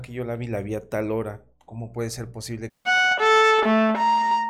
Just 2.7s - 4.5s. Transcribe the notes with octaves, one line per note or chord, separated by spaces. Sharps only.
F#5
A4
A3
A#5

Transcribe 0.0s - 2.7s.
que yo la vi la vi a tal hora, ¿cómo puede ser posible